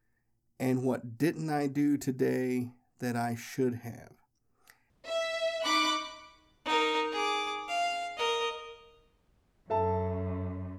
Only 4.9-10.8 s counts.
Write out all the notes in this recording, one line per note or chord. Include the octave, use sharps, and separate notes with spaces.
E5
D#4 B5 C#6 D6 F#6
D#4 A#4
G#4 D6
F5
A#4 D#5
F#2 A4 E5 A5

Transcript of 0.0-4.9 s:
and what didn't I do today that I should have?